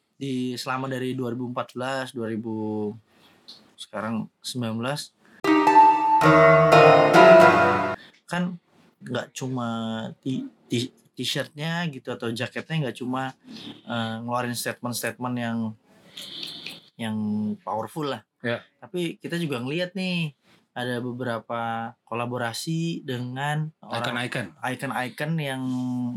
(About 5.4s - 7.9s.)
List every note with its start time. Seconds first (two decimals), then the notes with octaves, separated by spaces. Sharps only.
5.44 D#4 G4
5.67 A5
6.21 E2 D#3 C#5
6.72 A2 D3 C4 F4 A#4 D#5
7.13 F3 F#3 G#3 E4 F4
7.40 G2 B2 B3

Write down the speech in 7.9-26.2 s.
kan nggak cuma ti- ti- t-shirtnya gitu atau jaketnya nggak cuma eh, ngeluarin statement-statement yang yang powerful lah Ya. tapi kita juga ngelihat nih ada beberapa kolaborasi dengan icon-icon icon-icon yang